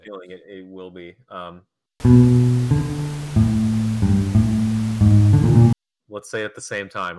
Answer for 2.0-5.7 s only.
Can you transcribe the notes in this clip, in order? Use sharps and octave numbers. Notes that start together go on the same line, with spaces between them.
B2
D3
A2
G2
A2
G#2
D3
A#2
A#2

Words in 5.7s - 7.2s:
let's say at the same time.